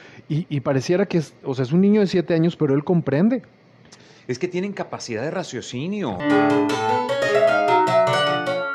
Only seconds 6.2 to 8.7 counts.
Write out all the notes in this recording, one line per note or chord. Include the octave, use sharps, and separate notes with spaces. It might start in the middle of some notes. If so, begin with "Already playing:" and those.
Already playing: D3
A2 G#4
A2
A2 A4
B3
C#4
D#5
G#3
E5
D#4 F5
F#3
F#3 E5
D3
F#5
F3
C#4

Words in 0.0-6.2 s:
y, y pareciera que es, o sea, es un niño de siete años, pero él comprende. Es que tienen capacidad de raciocinio.